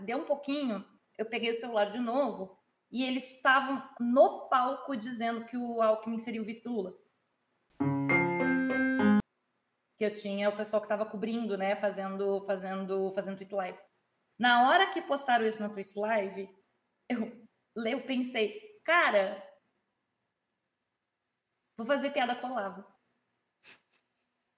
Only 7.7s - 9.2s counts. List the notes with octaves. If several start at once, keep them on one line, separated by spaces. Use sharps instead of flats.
C#3
F3 C7
C4
C4
G#3